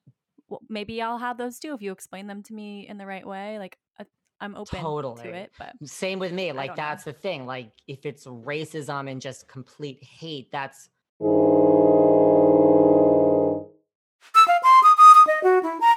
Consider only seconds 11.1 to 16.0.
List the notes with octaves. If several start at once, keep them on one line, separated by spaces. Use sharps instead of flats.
G2 D#3 D#4 E4 G#4 C5
E6
F5
C6
D#6
D#6
D#6
D#5
F#4
E4
A#5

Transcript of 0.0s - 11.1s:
Well, maybe I'll have those too if you explain them to me in the right way. Like uh, I'm open Totally. to it, but Same with me. Like don't know. that's the thing. Like if it's racism and just complete hate, that's